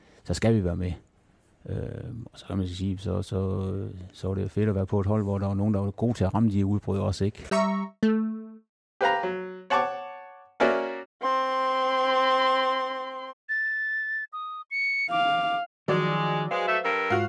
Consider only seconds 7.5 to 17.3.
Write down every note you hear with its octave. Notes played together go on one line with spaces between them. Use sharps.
G3 E5 A#5 C#6
A3
G4 B4 F5 A#5
F#3
C#5 F#5 A5 C#6 D6
A#3 C#4 F#4 A#4 D5 E5
C4 C6
A6
D#6
C#7
F5 D6
D#3 F3 F#3 G#3 D5
G#3 B4 C5 F5
A3 A4 E5
G2 A4 A#4
G#2 F4 F#4 F5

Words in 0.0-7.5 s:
så skal vi være med. Øh, og så kan man sige, så, så, så var det fedt at være på et hold, hvor der var nogen, der var gode til at ramme de udbrud også, ikke?